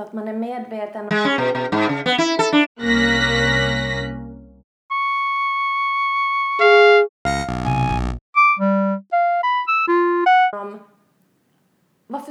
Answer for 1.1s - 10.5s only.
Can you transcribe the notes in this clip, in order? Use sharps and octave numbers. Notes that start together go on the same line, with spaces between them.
G#3
C#4
B2
B2
G#2
C#3
B3
E4
A4
D4
C2 A#3 C#4 F#6 A#6 B6
C#6
G#4 F5
C#2 F5 A#6 C#7
B1
C3 G#5
A#1
D6
G3
F5
B5
E6
F4
F#5